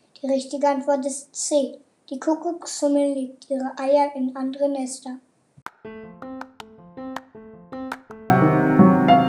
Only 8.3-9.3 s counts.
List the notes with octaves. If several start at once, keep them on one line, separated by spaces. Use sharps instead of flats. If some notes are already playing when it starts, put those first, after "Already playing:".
Already playing: C3 F#3 F#5
D#3
F#3
F5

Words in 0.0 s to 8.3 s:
Die richtige Antwort ist C. Die Kuckuckssumme legt ihre Eier in andere Nester.